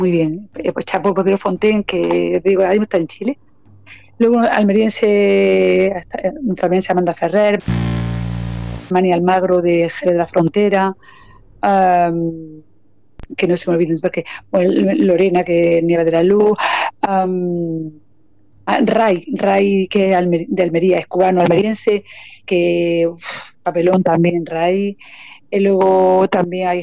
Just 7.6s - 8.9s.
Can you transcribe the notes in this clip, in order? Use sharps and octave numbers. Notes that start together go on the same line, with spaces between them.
A#1